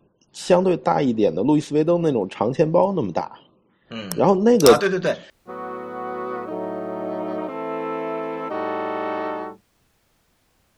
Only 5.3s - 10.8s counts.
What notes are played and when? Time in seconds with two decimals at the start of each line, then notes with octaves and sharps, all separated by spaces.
5.45 A2 F#3 B3 F#4
6.47 A2 F#3 A3 D#4
7.48 E3 A3 C4 E4 A4
8.49 A2 G3 D#4 F#4 A4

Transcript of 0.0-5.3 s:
相对大一点的路易斯威登那种长钱包那么大，嗯，然后那个啊，对对对，